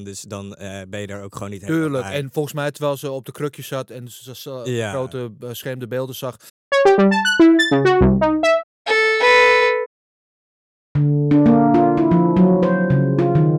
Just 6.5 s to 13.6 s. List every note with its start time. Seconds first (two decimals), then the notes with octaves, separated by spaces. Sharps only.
6.72 C#5
6.85 G4
6.98 G3
7.11 A5
7.25 F#6
7.39 E4
7.59 A6
7.71 C#3
7.85 F#4
8.01 C2
8.21 D#4
8.43 E5
8.87 A4
9.20 A4 B4
10.95 D3
11.31 D4
11.46 A#3
11.74 F4
11.97 E4
12.11 F3
12.37 F#3
12.63 C5
12.90 C#3
13.19 F4
13.35 D#3